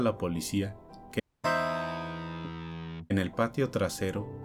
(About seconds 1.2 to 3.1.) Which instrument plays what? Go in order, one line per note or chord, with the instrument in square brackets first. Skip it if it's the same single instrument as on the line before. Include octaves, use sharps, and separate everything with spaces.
[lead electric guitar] E2 [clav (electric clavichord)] D#4 C5 E5 [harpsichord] E4 [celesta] A#5 D#6 G6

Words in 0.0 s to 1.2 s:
la policía que